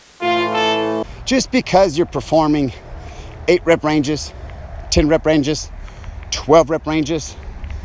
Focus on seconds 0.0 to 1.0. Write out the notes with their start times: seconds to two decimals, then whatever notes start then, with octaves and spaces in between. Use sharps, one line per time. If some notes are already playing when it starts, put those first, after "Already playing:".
0.21 A2 E3 A3 F4
0.53 A4